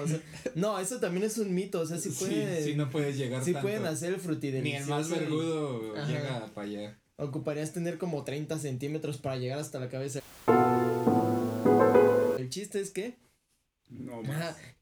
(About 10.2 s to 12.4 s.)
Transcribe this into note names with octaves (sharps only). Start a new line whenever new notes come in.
B2 B3 F4 A4
A2 F3 B3
A2 F3 B3 G#4 B4
A4 C5
G#4 B4